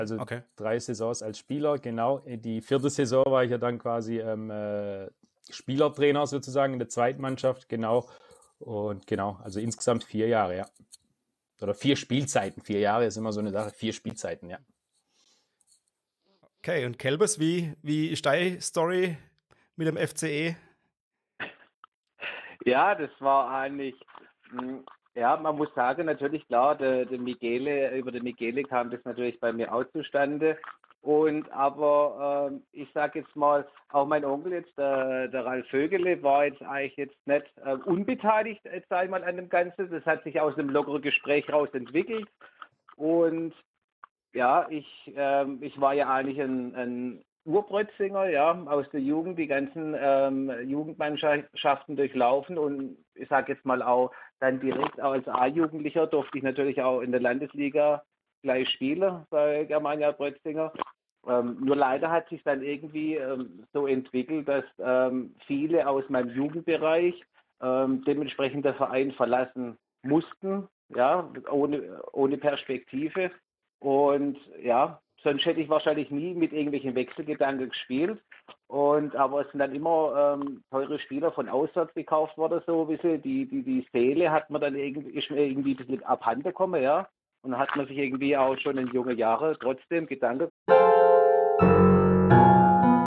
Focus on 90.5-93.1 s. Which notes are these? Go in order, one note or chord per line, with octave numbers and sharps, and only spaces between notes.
G#4 A4 C5 F5 G5 A5
F#1 F#2 E6
B2 F4 G#5 F#6
B3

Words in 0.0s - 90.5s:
also okay. drei Saisons als Spieler, genau. Die vierte Saison war ich ja dann quasi ähm, äh, Spielertrainer sozusagen in der zweiten Mannschaft, genau. Und genau, also insgesamt vier Jahre, ja. Oder vier Spielzeiten. Vier Jahre ist immer so eine Sache, vier Spielzeiten, ja. Okay, und Kelbes, wie, wie ist deine Story mit dem FCE? Ja, das war eigentlich hm, ja, man muss sagen, natürlich klar, der, der Michele, über den Michele kam das natürlich bei mir auch zustande. Und aber äh, ich sage jetzt mal, auch mein Onkel jetzt, der, der Ralf Vögele, war jetzt eigentlich jetzt nicht äh, unbeteiligt, jetzt sag ich mal, an dem Ganzen. Das hat sich aus einem lockeren Gespräch raus entwickelt. Und ja, ich, äh, ich war ja eigentlich ein, ein Urbrötzinger, ja, aus der Jugend, die ganzen ähm, Jugendmannschaften durchlaufen und ich sage jetzt mal auch dann direkt als A-Jugendlicher durfte ich natürlich auch in der Landesliga gleich spielen bei Germania Brötzinger. Ähm, nur leider hat sich dann irgendwie ähm, so entwickelt, dass ähm, viele aus meinem Jugendbereich ähm, dementsprechend der Verein verlassen mussten, ja, ohne, ohne Perspektive. Und ja, sonst hätte ich wahrscheinlich nie mit irgendwelchen Wechselgedanken gespielt. Und aber es sind dann immer ähm, teure Spieler von auswärts gekauft worden, so ein bisschen. Die, die, die Seele hat man dann irgendwie, ist irgendwie ein bisschen abhanden gekommen, ja. Und hat man sich irgendwie auch schon in jungen Jahren trotzdem Gedanken